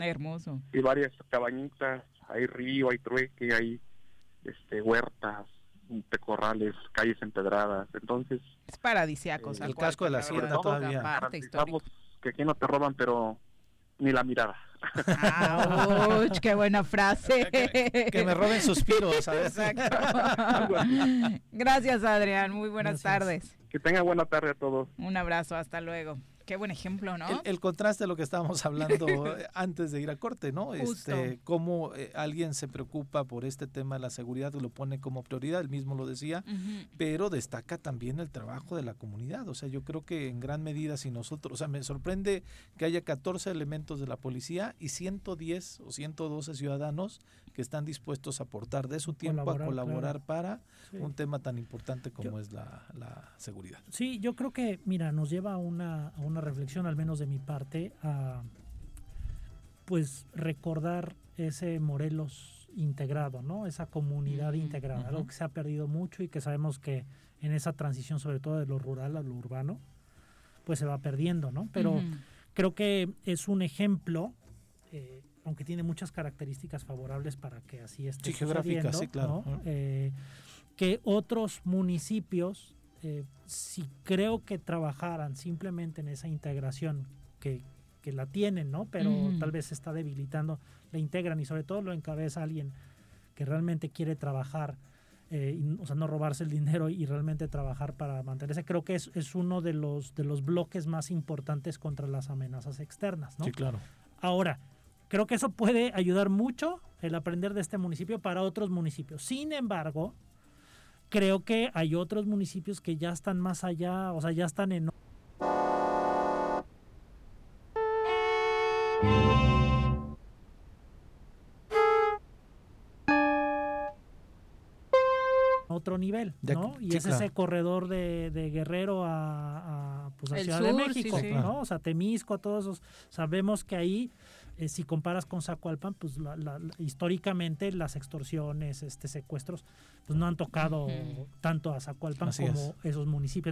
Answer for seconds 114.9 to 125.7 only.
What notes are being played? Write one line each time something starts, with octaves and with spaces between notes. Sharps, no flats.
F3 G#3 B3 D4 F#4
A4
F#4
D2 G#2 B2 C4 C5
C2
G#4 A4
D4 D5 G#5
C5